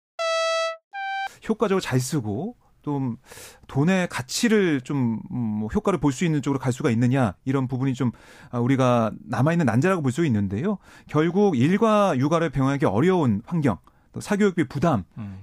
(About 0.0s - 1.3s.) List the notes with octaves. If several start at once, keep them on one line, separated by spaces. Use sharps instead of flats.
E5
G5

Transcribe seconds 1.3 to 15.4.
효과적으로 잘 쓰고 좀 돈의 가치를 좀 뭐 효과를 볼 수 있는 쪽으로 갈 수가 있느냐 이런 부분이 좀 아, 우리가 남아 있는 난제라고 볼 수 있는데요. 결국 일과 육아를 병행하기 어려운 환경 또 사교육비 부담 음.